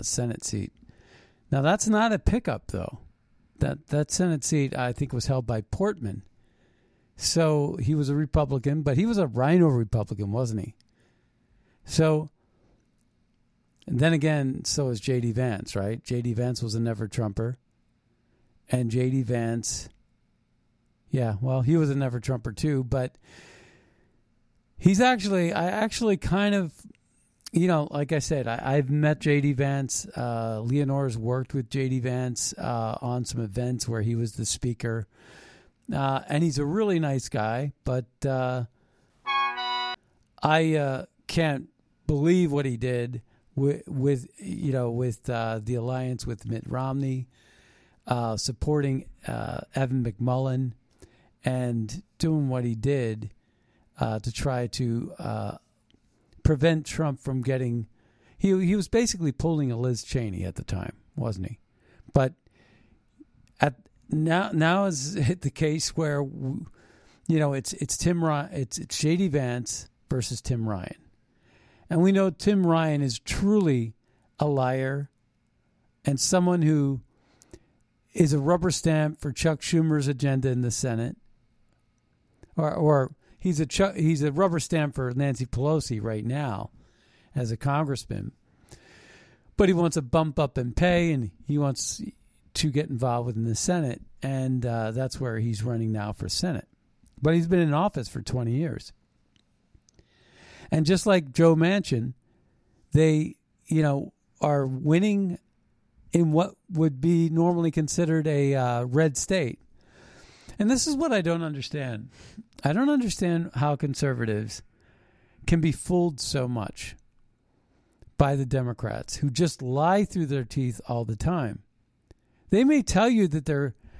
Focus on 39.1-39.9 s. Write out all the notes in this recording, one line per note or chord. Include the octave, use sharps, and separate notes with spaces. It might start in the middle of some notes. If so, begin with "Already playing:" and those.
B3 F#4 G#5 C#6
F#5 B5